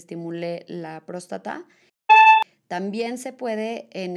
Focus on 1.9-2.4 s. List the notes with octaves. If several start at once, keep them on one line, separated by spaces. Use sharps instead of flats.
A5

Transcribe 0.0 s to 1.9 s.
estimule la próstata.